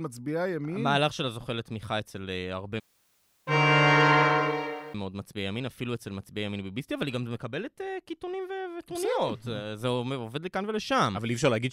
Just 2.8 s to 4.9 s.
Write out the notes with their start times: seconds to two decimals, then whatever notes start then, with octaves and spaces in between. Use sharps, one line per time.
3.49 D3 D#3 F#3 A#4 C5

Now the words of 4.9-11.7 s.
מאוד מצביעי ימין, אפילו אצל מצביעי ימין ביביסטי, אבל היא גם מקבלת uh, קיתונים וטרוניות. זה, זה עובד לכאן ולשם. אבל אי אפשר להגיד